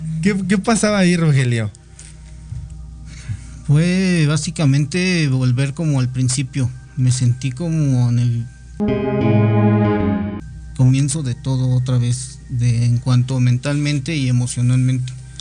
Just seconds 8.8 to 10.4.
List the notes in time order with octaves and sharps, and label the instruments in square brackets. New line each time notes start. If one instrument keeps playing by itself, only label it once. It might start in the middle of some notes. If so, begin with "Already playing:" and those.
Already playing: [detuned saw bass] G#3
[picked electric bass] C3
A2
G#2
F#2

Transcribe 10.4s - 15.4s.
comienzo de todo otra vez, de, en cuanto mentalmente y emocionalmente.